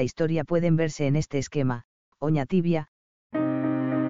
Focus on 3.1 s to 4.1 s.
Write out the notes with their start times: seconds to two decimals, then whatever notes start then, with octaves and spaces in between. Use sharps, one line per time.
3.34 C3 D#4
3.63 D#4
3.92 D#4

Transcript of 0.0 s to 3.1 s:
historia pueden verse en este esquema, Oña Tibia,